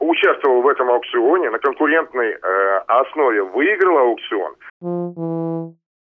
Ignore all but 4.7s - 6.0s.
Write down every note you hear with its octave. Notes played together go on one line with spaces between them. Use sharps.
F3
E3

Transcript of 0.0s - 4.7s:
участвовал в этом аукционе, на конкурентной основе выиграл аукцион,